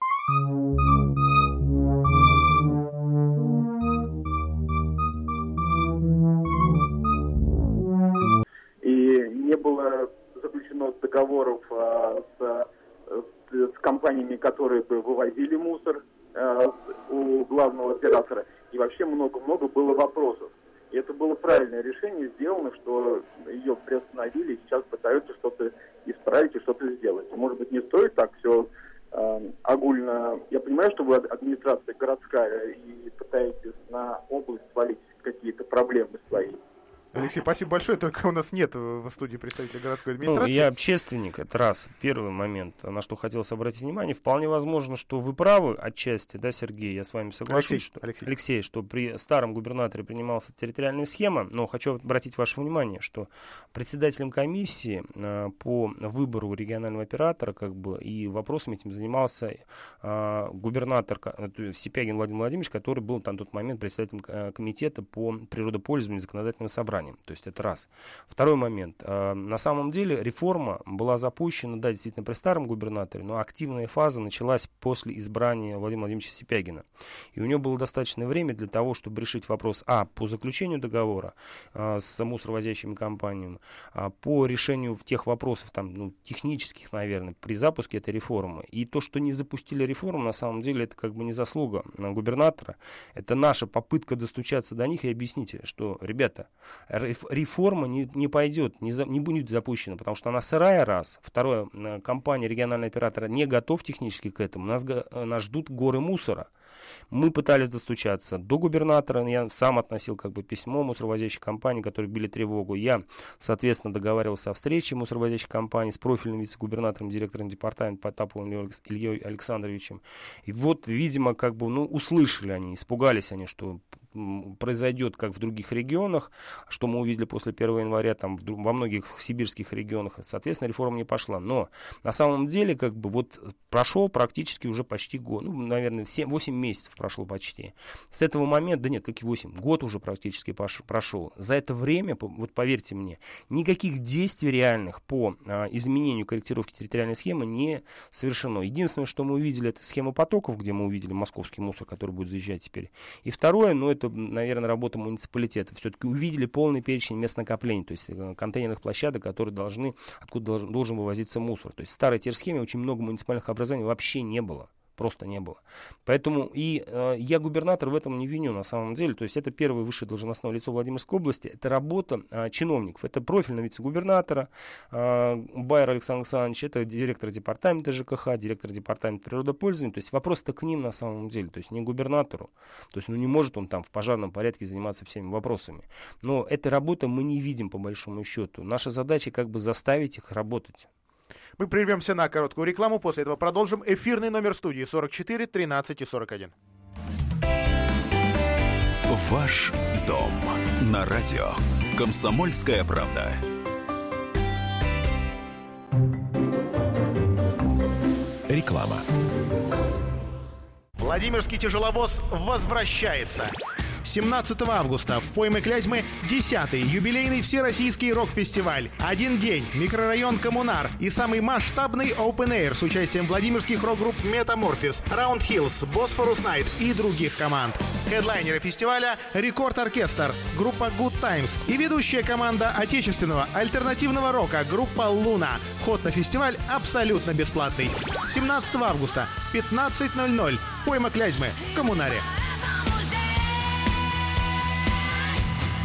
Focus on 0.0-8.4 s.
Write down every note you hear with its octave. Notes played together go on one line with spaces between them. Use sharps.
C6
C#6
D6
C#3 D#6
C#2
D#6
D6
C#2 D#6
C#3
D#2 D6
D3
D3
A#3
D#2 D#6
D#2 D6
D#2 D6
D#6
D#2
D6
E3 D6
E3
D2 C#6
C6
C#6
D6
D2
D#6
A1
F#3
D#6
A2 D6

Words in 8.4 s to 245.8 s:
и не было заключено договоров а, с, с компаниями, которые бы вывозили мусор а, у главного оператора. И вообще много-много было вопросов. И это было правильное решение сделано, что ее приостановили и сейчас пытаются что-то исправить и что-то сделать. Может быть, не стоит так все э, огульно. Я понимаю, что вы администрация городская и пытаетесь на область свалить какие-то проблемы свои. Алексей, спасибо большое, только у нас нет в студии представителя городской администрации. Ну, я общественник, это раз, первый момент, на что хотелось обратить внимание. Вполне возможно, что вы правы отчасти, да, Сергей, я с вами соглашусь, Алексей, что, Алексей. Алексей, что при старом губернаторе принималась территориальная схема, но хочу обратить ваше внимание, что председателем комиссии э, по выбору регионального оператора, как бы, и вопросами этим занимался э, губернатор э, Сипягин Владимир Владимирович, который был на тот момент председателем э, комитета по природопользованию законодательного собрания собранием. То есть это раз. Второй момент. Э, на самом деле реформа была запущена, да, действительно при старом губернаторе, но активная фаза началась после избрания Владимира Владимировича Сипягина. И у него было достаточное время для того, чтобы решить вопрос, а, по заключению договора а, с мусоровозящими компаниями, а, по решению тех вопросов, там, ну, технических, наверное, при запуске этой реформы. И то, что не запустили реформу, на самом деле, это как бы не заслуга губернатора. Это наша попытка достучаться до них и объяснить, что, ребята, реформа не, не пойдет, не, за, не будет запущена, потому что она сырая, раз. Второе, компания, региональный оператор не готов технически к этому. Нас, нас ждут горы мусора. Мы пытались достучаться до губернатора, я сам относил как бы письмо мусоровозящей компании, которые били тревогу. Я, соответственно, договаривался о встрече мусоровозящей компании с профильным вице-губернатором, директором департамента Потаповым Ильей Александровичем. И вот, видимо, как бы, ну, услышали они, испугались они, что произойдет, как в других регионах, что мы увидели после 1 января там, в, во многих сибирских регионах, соответственно, реформа не пошла. Но на самом деле, как бы, вот прошел практически уже почти год, ну, наверное, 7, 8 месяцев прошло почти. С этого момента, да нет, как и 8, год уже практически прошел. За это время, вот поверьте мне, никаких действий реальных по а, изменению корректировки территориальной схемы не совершено. Единственное, что мы увидели, это схема потоков, где мы увидели московский мусор, который будет заезжать теперь. И второе, ну, это, наверное, работа муниципалитета. Все-таки увидели полный перечень мест накопления, то есть э, контейнерных площадок, которые должны, откуда должен, должен вывозиться мусор. То есть в старой терсхеме очень много муниципальных образований вообще не было просто не было. Поэтому и э, я губернатор в этом не виню на самом деле, то есть это первое высшее должностное лицо Владимирской области, это работа э, чиновников, это профильного вице-губернатора э, Байер Александр Александрович, это директор департамента ЖКХ, директор департамента природопользования, то есть вопрос-то к ним на самом деле, то есть не губернатору, то есть ну не может он там в пожарном порядке заниматься всеми вопросами. Но этой работы мы не видим по большому счету. Наша задача как бы заставить их работать. Мы прервемся на короткую рекламу, после этого продолжим. Эфирный номер студии 44 13 и 41. Ваш дом на радио. Комсомольская правда. Реклама. Владимирский тяжеловоз возвращается. 17 августа в пойме Клязьмы 10-й юбилейный всероссийский рок-фестиваль. Один день, микрорайон Коммунар и самый масштабный Open Air с участием владимирских рок-групп Metamorphosis, Round Hills, Bosphorus Night и других команд. Хедлайнеры фестиваля— Рекорд-оркестр, группа Good Times и ведущая команда отечественного альтернативного рока группа Луна. Вход на фестиваль абсолютно бесплатный. 17 августа, 15.00. Пойма Клязьмы в Коммунаре.